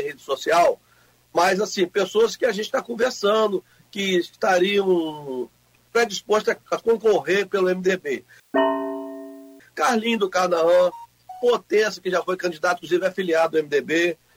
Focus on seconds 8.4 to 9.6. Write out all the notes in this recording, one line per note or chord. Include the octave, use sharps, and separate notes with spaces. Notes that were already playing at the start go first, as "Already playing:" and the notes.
C#4 G4 E5 A5 A#5 C6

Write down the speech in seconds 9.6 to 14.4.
Carlinho do Canaã, Potência, que já foi candidato, inclusive é filiado do MDB,